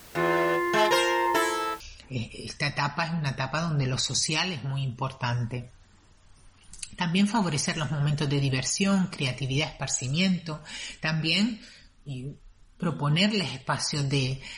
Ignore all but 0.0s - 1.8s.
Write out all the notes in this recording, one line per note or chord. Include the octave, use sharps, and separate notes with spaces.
E2 F4
G#3
A#4 C5
E4 A4